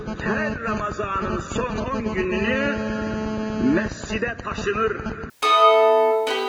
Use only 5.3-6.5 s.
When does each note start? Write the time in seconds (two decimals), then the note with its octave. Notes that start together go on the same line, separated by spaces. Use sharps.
5.42 B3 E4 A4 D#6
6.27 B3 E4 G4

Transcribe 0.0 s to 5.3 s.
her Ramazan'ın son 10 gününü mescide taşınır,